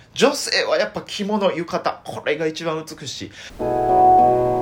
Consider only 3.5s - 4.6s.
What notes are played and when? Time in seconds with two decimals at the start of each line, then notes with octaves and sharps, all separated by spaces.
3.59 B2 A3 E4 G#4
3.88 B2 F#3 B3
4.17 B2 F#3 B3